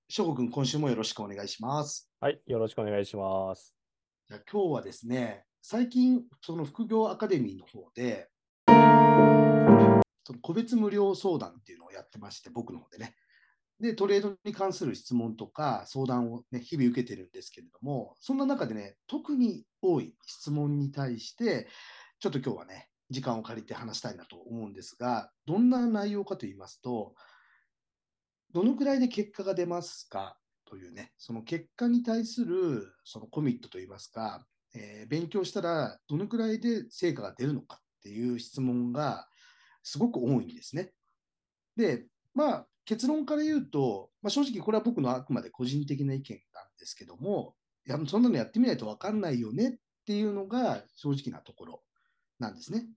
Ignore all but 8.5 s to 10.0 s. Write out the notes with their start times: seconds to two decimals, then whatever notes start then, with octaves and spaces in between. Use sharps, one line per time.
8.68 D3 A3 A#3 A#4
9.18 D3 A3
9.67 A2 G3 A#3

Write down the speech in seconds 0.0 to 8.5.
翔吾くん、今週もよろしくお願いします。はい、よろしくお願いします。じゃあ今日はですね、最近、その副業アカデミーの方で、